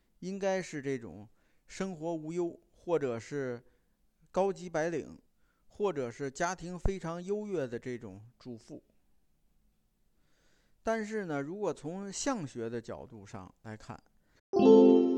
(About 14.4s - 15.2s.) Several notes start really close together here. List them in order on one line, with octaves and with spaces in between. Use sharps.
G4 F4 G#3 C4 A4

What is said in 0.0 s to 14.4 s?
应该是这种生活无忧，或者是高级白领，或者是家庭非常优越的这种主妇。但是呢，如果从相学的角度上来看，